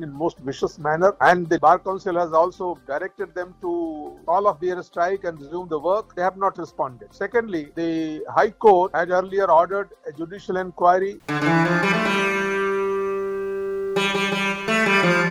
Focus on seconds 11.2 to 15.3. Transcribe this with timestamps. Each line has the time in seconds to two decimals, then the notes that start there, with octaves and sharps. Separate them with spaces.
11.28 D3
11.42 D3
11.46 E3
11.65 F3
11.83 G3
11.93 A3
12.05 G3
13.96 G3
14.14 G3
14.32 G3
14.68 A3
14.86 G3
15.03 F3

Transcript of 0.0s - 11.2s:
in most vicious manner and the Bar Council has also directed them to call off their strike and resume the work. They have have not responded. Secondly, the High Court had earlier ordered a judicial inquiry